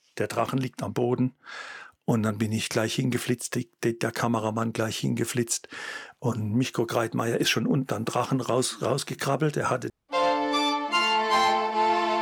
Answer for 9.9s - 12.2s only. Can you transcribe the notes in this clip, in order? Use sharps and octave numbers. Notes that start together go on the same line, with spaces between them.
D4 A4 C5 F5
A5 D6
A3 F4 A4 C6 F6
G5 C6
A3 F4 A4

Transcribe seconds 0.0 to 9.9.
der Drachen liegt am Boden. Und dann bin ich gleich hingeflitzt, die, der Kameramann gleich hingeflitzt. Und Michko Greitmeier ist schon unter den Drachen raus, rausgekrabbelt. Er hatte